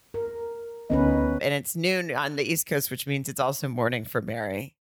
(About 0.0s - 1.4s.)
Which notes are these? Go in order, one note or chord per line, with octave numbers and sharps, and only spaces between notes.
A#4
D2 D3 B3 C#4 D#4 B4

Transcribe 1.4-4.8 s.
and it's noon on the East Coast, which means it's also morning for Mary.